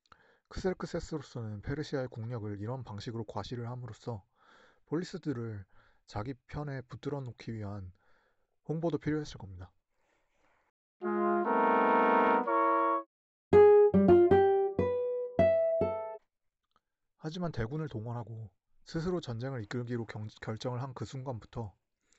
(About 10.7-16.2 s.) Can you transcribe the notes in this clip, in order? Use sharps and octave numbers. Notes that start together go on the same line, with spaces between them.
G#3 F4
G3 A3 B3 C4 D#4 A#4
E4 A#4 C#5 C#6
G#4
G3
F4
G4
B4
E5
A4